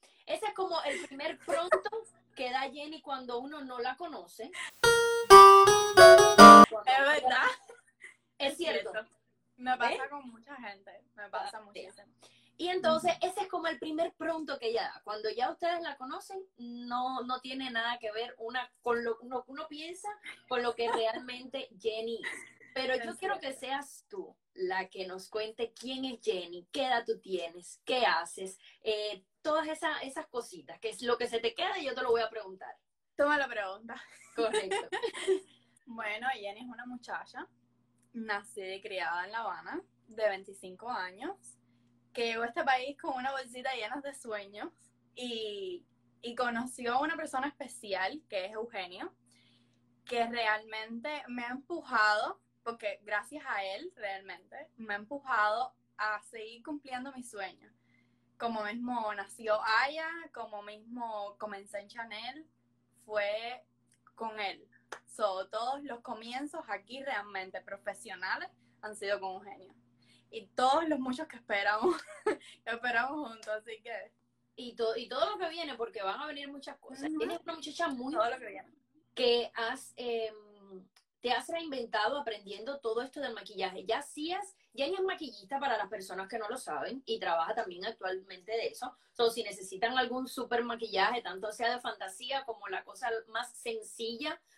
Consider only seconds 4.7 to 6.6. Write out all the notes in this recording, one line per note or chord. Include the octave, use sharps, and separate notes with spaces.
A#4
G4 B5 C#6
G#4
F#4 C#5 E5
G#4
G#3 D4 A#4 F5 B5 D6